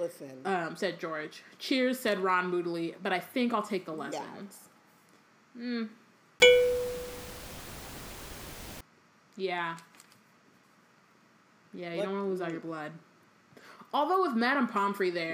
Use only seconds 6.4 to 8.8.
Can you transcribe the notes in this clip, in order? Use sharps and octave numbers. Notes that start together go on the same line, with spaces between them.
B4 C#7 D7 F#7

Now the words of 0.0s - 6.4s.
Listen. Um, said George. Cheers, said Ron moodily, but I think I'll take the lessons. Hmm.